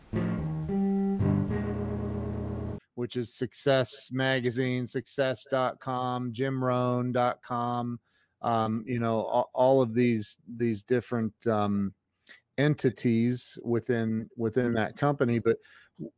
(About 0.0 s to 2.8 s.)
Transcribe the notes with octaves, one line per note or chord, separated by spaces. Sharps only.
A2 F3
D#2
G3
G2 B2 D3 G3
E2 A#2 G#3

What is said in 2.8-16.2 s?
which is Success Magazine, success.com, jimrohn.com, um, you know, all, all of these these different um entities within within that company but